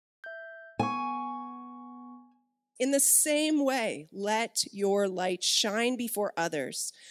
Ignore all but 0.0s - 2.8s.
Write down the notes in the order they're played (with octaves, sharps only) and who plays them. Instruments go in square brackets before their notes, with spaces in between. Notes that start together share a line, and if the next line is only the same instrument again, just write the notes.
[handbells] E5 G6
[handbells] B3 C#6 [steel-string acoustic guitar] G#5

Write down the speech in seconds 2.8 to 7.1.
In the same way, let your light shine before others